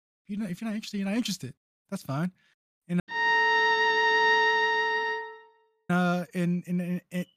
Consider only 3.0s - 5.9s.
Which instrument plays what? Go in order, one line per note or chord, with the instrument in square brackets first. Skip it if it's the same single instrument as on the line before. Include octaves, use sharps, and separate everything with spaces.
[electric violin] A4 A#5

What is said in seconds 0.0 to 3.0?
you know if you're not interested, you're not interested. That's fine. And